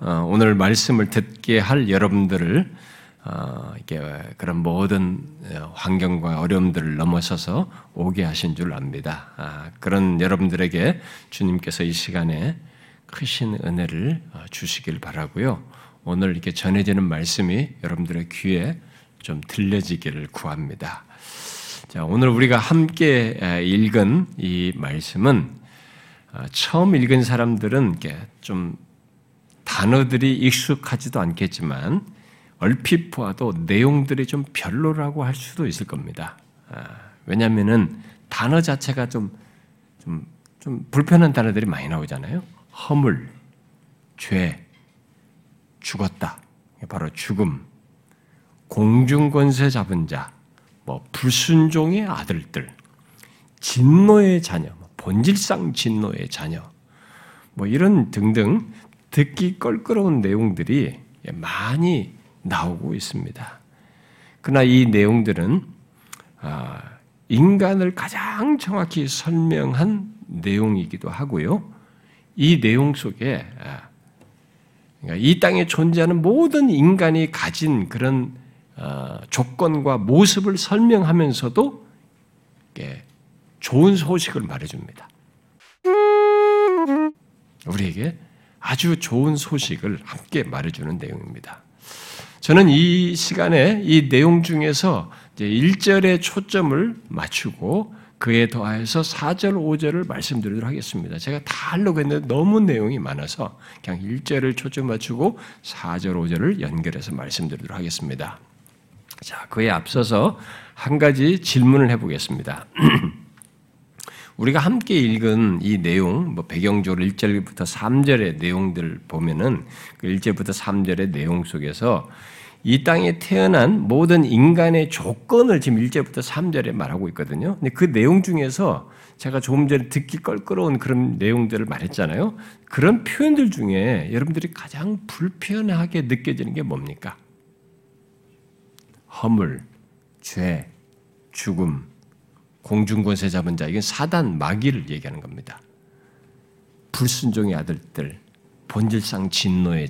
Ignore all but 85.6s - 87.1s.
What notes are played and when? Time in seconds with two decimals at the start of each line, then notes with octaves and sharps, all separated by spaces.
85.85 F#4
85.94 G#4
86.68 F#4
86.78 E4
86.87 C#4
86.96 D#4